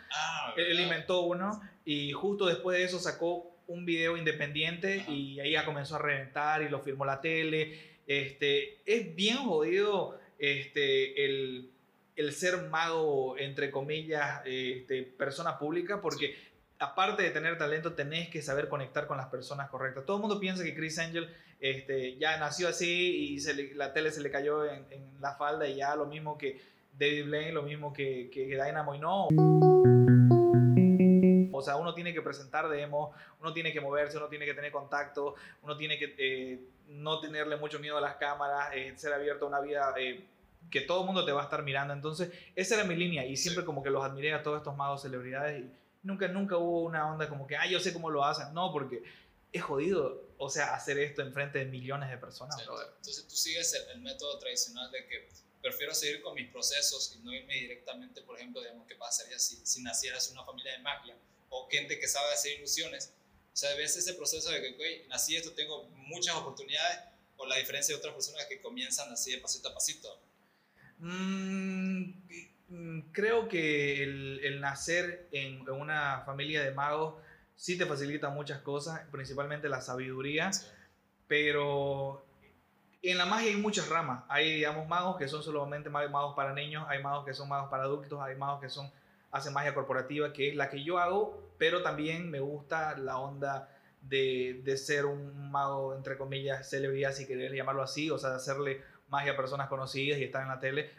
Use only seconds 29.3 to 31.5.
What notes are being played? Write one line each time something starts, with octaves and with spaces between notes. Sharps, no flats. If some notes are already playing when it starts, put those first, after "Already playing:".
Already playing: D#3
F#4
F#4
B2
B2
F4
B2
F#3
F#3
F#3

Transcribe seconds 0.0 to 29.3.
Ah, Él inventó uno y justo después de eso sacó un video independiente Ajá. y ahí ya comenzó a reventar y lo firmó la tele. Este, es bien jodido este, el, el ser mago, entre comillas, este, persona pública, porque aparte de tener talento, tenés que saber conectar con las personas correctas. Todo el mundo piensa que Chris Angel este, ya nació así y se le, la tele se le cayó en, en, la falda y ya lo mismo que David Blaine, lo mismo que, que, Dynamo y no.